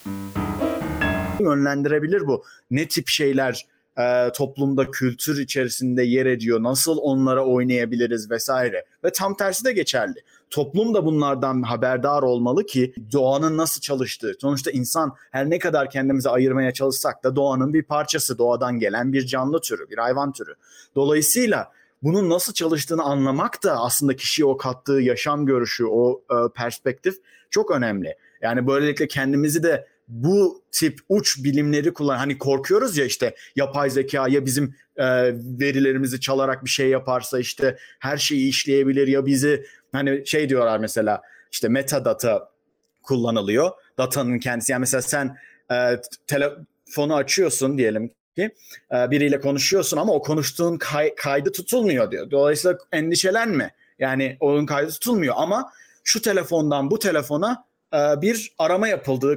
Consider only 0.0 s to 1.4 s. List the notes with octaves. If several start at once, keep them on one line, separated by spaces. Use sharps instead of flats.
G2
B1 E2 G2
C4 C#4 D#4 E4 A#4
D1 D#2
E1 A#1 F#2 D3 G#6 E7